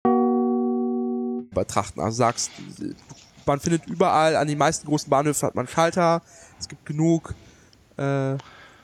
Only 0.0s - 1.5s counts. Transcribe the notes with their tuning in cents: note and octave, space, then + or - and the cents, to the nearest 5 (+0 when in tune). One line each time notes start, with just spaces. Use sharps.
A#3 +45 F#4 +35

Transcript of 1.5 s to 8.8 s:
betrachten? Also sagst, man findet überall, an den meisten großen Bahnhöfen hat man Schalter, es gibt genug äh,